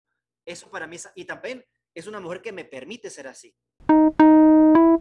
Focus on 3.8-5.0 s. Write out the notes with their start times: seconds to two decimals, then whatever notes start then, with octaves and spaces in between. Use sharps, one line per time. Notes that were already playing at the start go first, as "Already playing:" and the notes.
3.89 D#4
4.20 D#4
4.75 E4